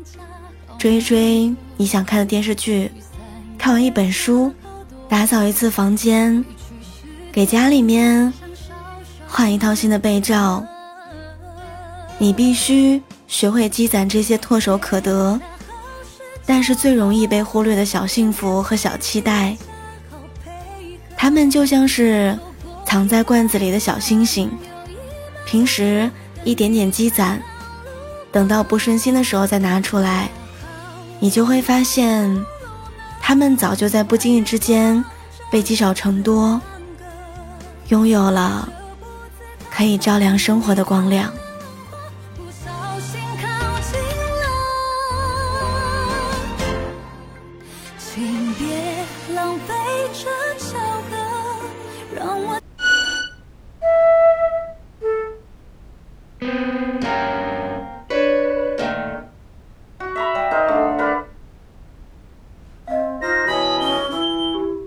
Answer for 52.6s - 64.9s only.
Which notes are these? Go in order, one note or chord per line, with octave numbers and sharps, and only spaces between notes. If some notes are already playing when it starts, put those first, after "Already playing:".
F#6
E5
A4
B3 C4
G2 A#3 C4 C#4 A#4
D4 B4 C#5
A#2 D#3 A3
F#4
E5 A#5 B5
G3
D#4 A#4 C5
D3 A3
A#4 B4 D5 F#5
C4 D#5 F5
D#4 F4 C5 A#6
B2 E3 F#4 C#5 D#5 B5
C#4 G7
E3 E4
G4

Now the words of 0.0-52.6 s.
追追你想看的电视剧，看完一本书，打扫一次房间，给家里面换一套新的被罩。你必须。学会积攒这些唾手可得，但是最容易被忽略的小幸福和小期待，它们就像是藏在罐子里的小星星，平时一点点积攒，等到不顺心的时候再拿出来，你就会发现，他们早就在不经意之间被积少成多，拥有了可以照亮生活的光亮。